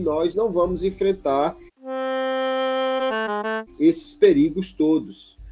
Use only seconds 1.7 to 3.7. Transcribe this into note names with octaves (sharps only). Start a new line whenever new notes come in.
C4
C4
A3
G#3
A3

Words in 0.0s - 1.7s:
nós não vamos enfrentar